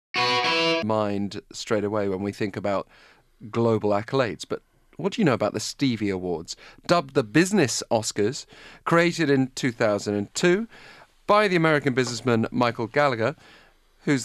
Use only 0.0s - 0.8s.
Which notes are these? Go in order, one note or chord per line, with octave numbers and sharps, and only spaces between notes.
F#4 B4
E4 B4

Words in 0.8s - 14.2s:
mind straight away when we think about global accolades. But what do you know about the Stevie Awards? Dubbed the Business Oscars, created in 2002 by the American businessman Michael Gallagher, who's